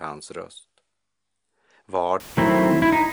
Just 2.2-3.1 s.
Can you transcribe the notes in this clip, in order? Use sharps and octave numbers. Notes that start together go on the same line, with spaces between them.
D#3 F#3 A3 C4 E4
E4
D#4